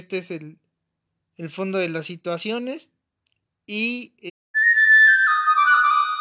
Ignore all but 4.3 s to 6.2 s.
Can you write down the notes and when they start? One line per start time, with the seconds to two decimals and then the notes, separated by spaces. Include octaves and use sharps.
4.55 A6
4.63 A#6
4.76 A6
4.89 A6
5.08 G6
5.27 D#6
5.46 D#6
5.56 D6
5.66 F#6
5.74 D#6
5.82 D6
5.91 D#6